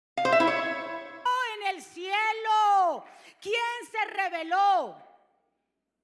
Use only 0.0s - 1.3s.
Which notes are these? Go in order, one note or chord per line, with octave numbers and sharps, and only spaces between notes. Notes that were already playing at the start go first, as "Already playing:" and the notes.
F5
C5
E5
E4
C#5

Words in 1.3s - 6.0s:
en el cielo? ¿Quién se reveló?